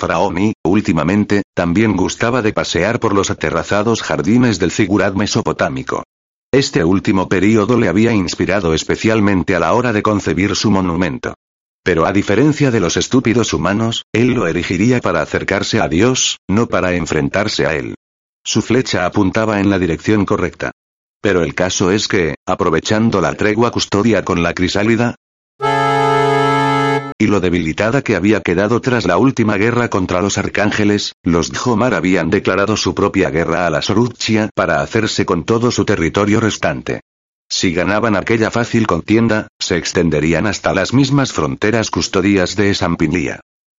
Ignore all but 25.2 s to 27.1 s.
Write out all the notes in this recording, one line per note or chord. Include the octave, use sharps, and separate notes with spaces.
C#3 G#4 A4